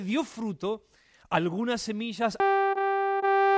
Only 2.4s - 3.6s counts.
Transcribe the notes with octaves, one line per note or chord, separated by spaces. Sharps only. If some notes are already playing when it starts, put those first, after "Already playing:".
Already playing: G4
G4
G4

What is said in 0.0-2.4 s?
dio fruto, algunas semillas